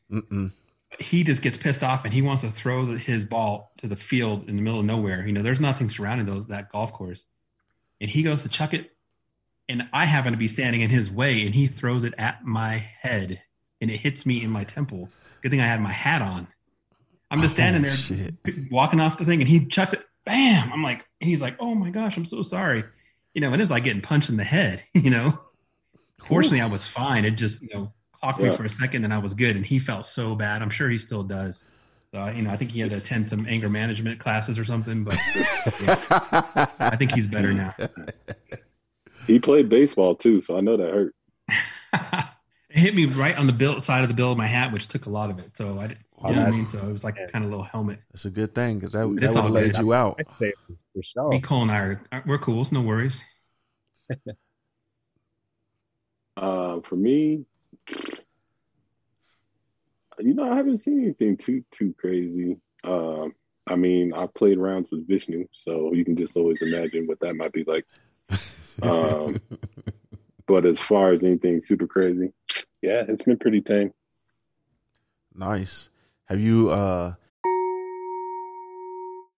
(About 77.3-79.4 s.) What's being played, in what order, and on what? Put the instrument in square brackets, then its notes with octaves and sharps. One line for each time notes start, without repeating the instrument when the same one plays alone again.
[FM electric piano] F#4 A#5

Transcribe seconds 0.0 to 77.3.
Mm-mm. He just gets pissed off and he wants to throw the, his ball to the field in the middle of nowhere. You know, there's nothing surrounding those that golf course, and he goes to chuck it, and I happen to be standing in his way, and he throws it at my head, and it hits me in my temple. Good thing I had my hat on. I'm just standing Oh, there, shit. walking off the thing, and he chucks it. Bam! I'm like, he's like, oh my gosh, I'm so sorry. You know, and it is like getting punched in the head. You know. Fortunately, I was fine. It just you know clocked me for a second, and I was good. And he felt so bad. I'm sure he still does. So you know, I think he had to attend some anger management classes or something. But yeah, I think he's better now. He played baseball too, so I know that hurt. it hit me right on the bill side of the bill of my hat, which took a lot of it. So I, didn't- you know what I mean. So it was like kind of a little helmet. That's a good thing because that, that would have laid you out. I'd for sure. B Cole and I are are- we're cool. It's no worries. Uh, for me, you know, I haven't seen anything too too crazy. Um, I mean, I played rounds with Vishnu, so you can just always imagine what that might be like. Um, but as far as anything super crazy, yeah, it's been pretty tame. Nice. Have you uh,